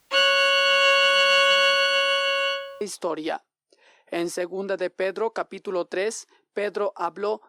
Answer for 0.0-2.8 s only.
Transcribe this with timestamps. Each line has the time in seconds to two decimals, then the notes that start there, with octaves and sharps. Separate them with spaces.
0.11 C#5 F#6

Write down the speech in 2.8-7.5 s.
historia. En segunda de Pedro capítulo 3, Pedro habló